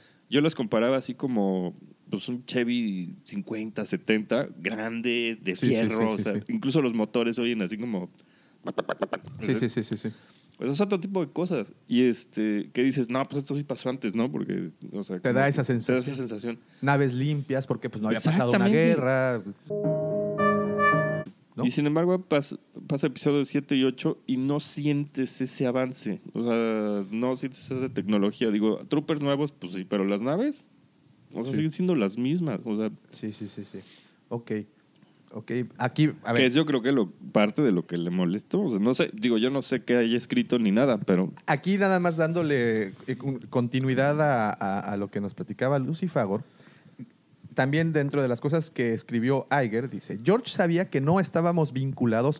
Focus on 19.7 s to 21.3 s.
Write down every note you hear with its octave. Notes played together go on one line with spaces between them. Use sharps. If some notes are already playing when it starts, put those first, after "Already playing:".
Already playing: D#3 G#3
D#3
G#3
G#2 D5
G#2
D5
D#3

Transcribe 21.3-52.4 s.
¿no? Y sin embargo, pas- pasa episodios 7 y 8 y no sientes ese avance. O sea, no sientes esa tecnología. Digo, troopers nuevos, pues sí, pero las naves, o sea, Sí. siguen siendo las mismas. O sea, Sí, sí, sí, sí. Ok. Ok. Aquí, a que ver. es yo creo que lo, parte de lo que le molestó. O sea, no sé, digo, yo no sé qué haya escrito ni nada, pero Aquí nada más dándole eh, con- continuidad a, a- a lo que nos platicaba Lucy Fagor, también dentro de las cosas que escribió Iger, dice, George sabía que no estábamos vinculados